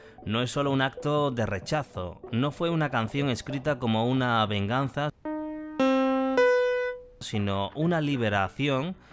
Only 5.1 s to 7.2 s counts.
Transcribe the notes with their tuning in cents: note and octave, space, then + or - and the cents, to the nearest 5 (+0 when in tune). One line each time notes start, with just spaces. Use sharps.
D#4 -20
C4 +15
B4 +5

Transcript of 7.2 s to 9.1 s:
sino una liberación,